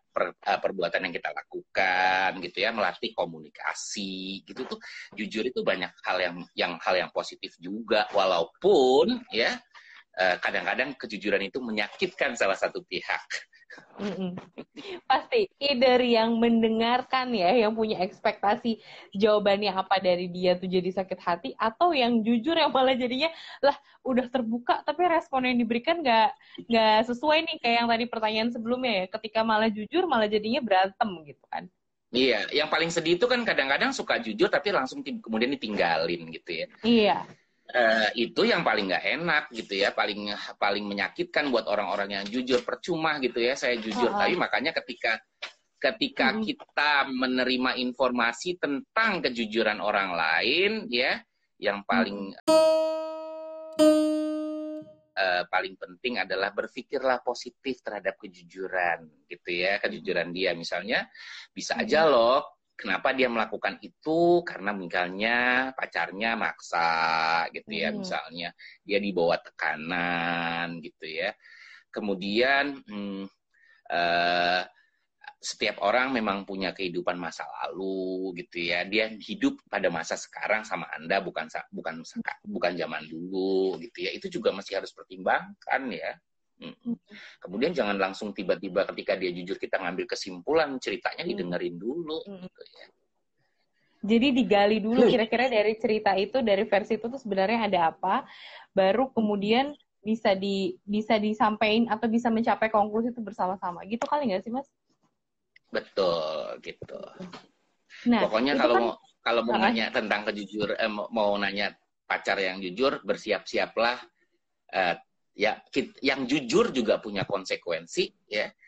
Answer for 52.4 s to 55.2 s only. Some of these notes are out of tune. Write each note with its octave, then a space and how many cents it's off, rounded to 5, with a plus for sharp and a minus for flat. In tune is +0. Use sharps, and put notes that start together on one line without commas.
D#4 +35
D#4 -20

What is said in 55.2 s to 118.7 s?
uh, paling penting adalah berpikirlah positif terhadap kejujuran gitu ya kejujuran dia misalnya bisa aja loh kenapa dia melakukan itu? Karena misalnya pacarnya maksa gitu ya. Hmm. misalnya dia dibawa tekanan gitu ya. Kemudian hmm, uh, setiap orang memang punya kehidupan masa lalu gitu ya. Dia hidup pada masa sekarang sama anda bukan bukan bukan zaman dulu gitu ya. Itu juga masih harus pertimbangkan ya Kemudian jangan langsung tiba-tiba ketika dia jujur kita ngambil kesimpulan ceritanya mm. didengerin dulu gitu ya. Jadi digali dulu kira-kira dari cerita itu dari versi itu tuh sebenarnya ada apa, baru kemudian bisa di bisa disampaikan atau bisa mencapai konklusi itu bersama-sama. Gitu kali nggak sih mas? Betul gitu. Nah, pokoknya kalau kan, mau kalau mau nanya tentang kejujur eh, mau nanya pacar yang jujur bersiap-siaplah eh, ya yang jujur juga punya konsekuensi ya.